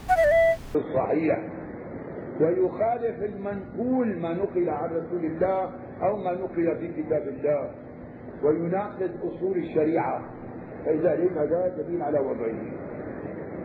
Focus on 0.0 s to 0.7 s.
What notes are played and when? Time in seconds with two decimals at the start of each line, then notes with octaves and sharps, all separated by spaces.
0.09 F#5
0.17 E5
0.24 D5
0.31 E5